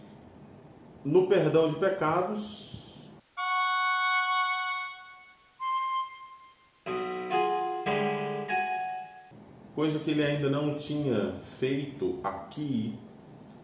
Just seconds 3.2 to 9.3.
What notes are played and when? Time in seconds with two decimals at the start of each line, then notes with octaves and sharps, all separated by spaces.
3.39 F#5 C#6
5.60 C6
6.86 B1 B2
7.30 F4 F#4 G#4
7.86 A2 D3 G3 G#3
8.48 F#4 G#5 A#5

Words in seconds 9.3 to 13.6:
coisa que ele ainda não tinha feito aqui,